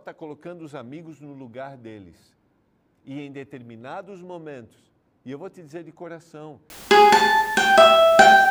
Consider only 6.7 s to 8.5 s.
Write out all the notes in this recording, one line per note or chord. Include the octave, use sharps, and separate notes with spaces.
G#4
A5
G5
E5
G5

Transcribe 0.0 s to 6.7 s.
está colocando os amigos no lugar deles. E em determinados momentos, e eu vou te dizer de coração,